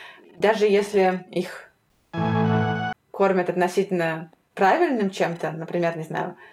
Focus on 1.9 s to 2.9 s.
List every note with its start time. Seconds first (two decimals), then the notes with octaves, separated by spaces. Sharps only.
2.14 A2 E3 G#5
2.45 F#5
2.75 F#5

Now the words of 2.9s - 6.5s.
кормят относительно правильным чем-то, например, не знаю,